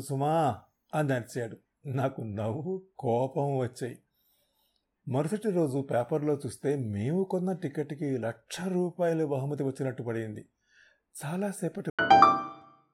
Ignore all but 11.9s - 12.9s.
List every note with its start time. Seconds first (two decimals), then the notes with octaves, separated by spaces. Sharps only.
11.99 F#6
12.10 G5
12.22 D6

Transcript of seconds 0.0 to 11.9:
సుమా అని నడిచాడు. నాకు నవ్వు కోపం వచ్చాయి. మరుసటి రోజు పేపర్లో చూస్తే మేము కొన్న టికెట్కి లక్ష రూపాయలు బహుమతి వచ్చినట్టు పడింది. చాలాసేపటి